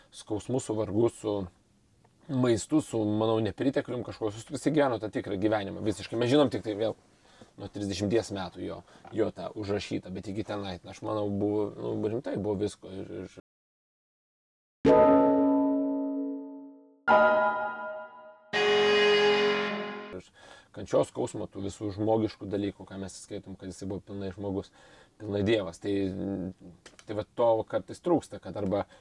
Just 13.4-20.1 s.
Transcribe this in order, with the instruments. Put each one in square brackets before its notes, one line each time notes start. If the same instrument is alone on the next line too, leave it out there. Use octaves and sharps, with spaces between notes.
[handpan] C#4 A4 B4 D#5
[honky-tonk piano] D#5 G#5 B5 F6
[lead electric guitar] G#3 F#4 [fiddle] G#4